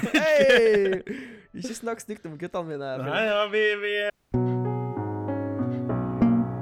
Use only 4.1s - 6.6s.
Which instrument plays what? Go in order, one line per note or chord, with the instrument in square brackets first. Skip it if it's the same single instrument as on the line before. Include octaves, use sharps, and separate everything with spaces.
[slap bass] B2 [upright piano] F#3
[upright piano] G#4
G#2
C#4
B2
B1
[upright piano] B1 [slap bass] A#3